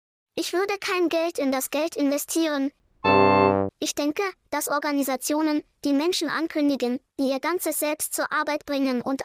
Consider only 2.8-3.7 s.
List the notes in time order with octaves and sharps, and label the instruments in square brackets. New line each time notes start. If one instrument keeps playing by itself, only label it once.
[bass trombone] G2 [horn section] C3 A5 C6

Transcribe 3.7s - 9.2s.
Ich denke, dass Organisationen, die Menschen ankündigen, die ihr ganzes Selbst zur Arbeit bringen und